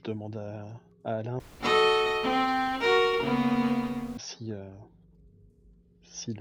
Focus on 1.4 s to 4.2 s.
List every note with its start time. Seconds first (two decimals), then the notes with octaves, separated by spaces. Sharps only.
1.61 F#4 A4 D#5
2.22 C4
2.80 F#4 A#4
3.21 C#3 A#3 B3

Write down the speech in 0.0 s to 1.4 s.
demande à, à Alain